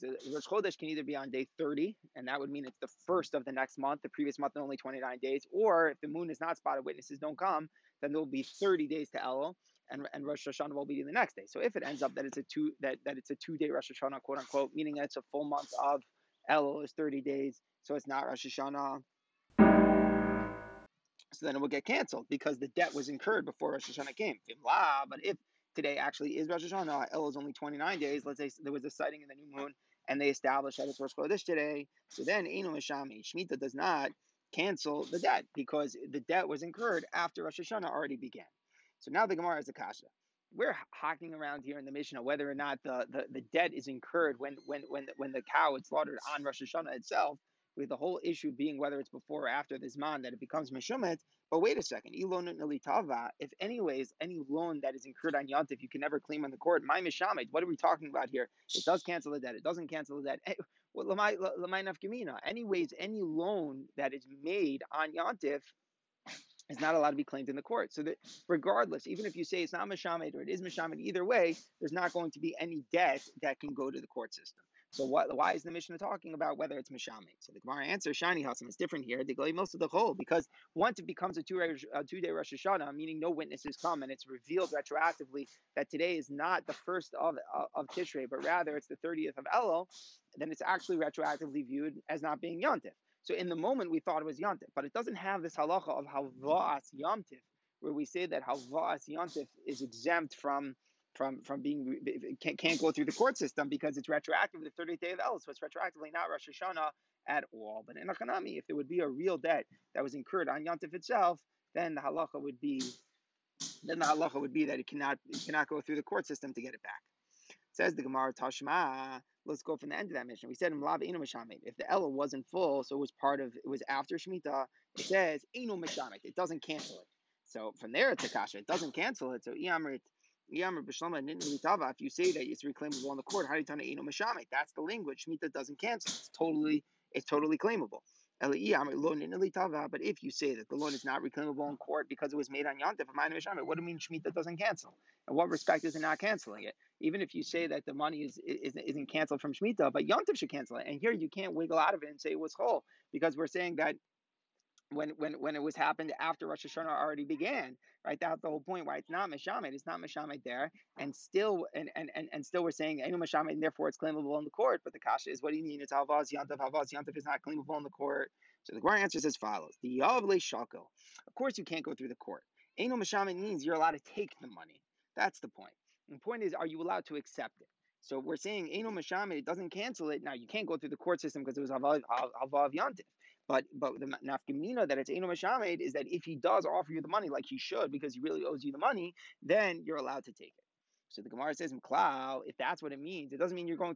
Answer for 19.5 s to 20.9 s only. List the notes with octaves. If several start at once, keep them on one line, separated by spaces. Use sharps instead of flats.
A1 A2 G3 D#4